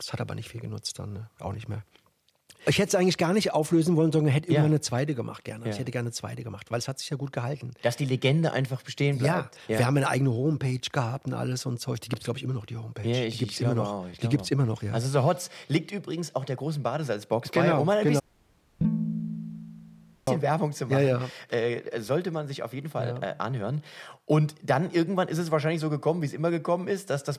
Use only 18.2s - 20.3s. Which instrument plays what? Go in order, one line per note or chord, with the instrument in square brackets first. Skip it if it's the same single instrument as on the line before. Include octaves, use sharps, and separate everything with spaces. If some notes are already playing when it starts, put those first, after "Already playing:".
[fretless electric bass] E3 G#3 A3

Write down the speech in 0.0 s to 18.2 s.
Das hat aber nicht viel genutzt dann, ne? auch nicht mehr. Ich hätte es eigentlich gar nicht auflösen wollen, sondern hätte Ja. irgendwann eine zweite gemacht gerne. Ja. Ich hätte gerne eine zweite gemacht, weil es hat sich ja gut gehalten. Dass die Legende einfach bestehen Ja, bleibt. wir haben eine eigene Homepage gehabt und alles und Zeug. Die gibt's glaube ich, immer noch, die Homepage. Ja, ich, die gibt's ich immer noch. auch, die gibt's auch. immer noch, ja. Also so Hotz liegt übrigens auch der großen Badesalzbox bei, Genau, um mal ein genau.